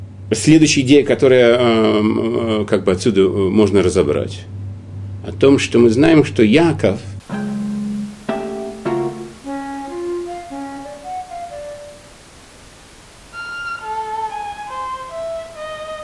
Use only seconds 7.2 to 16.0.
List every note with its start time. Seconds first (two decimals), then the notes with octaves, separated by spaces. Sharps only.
7.30 C#2 F#2 C3 G#3 G5
8.29 A3 A#3 C#4 G4 E5 F#5
8.85 C#3 A3 A#3 F4 F#4 A#4
9.44 C#4
9.89 F4
10.27 F5
10.50 C#4
10.84 D5
11.03 F#5
11.30 F5
11.50 D5
13.35 F6
13.82 A4
14.32 G#5
14.68 C5
15.10 E5
15.55 D#5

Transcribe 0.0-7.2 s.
следующая идея, которая э, как бы отсюда можно разобрать, о том, что мы знаем, что Яков,